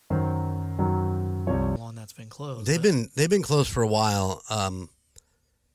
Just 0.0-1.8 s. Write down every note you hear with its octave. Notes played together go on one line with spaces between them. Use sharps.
F#2 D#3 F#3 C5
F#2 D#3 F#3
C2 C3 F3 C#5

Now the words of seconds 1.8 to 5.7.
long that's been closed. They've but- been they've been closed for a while. Um,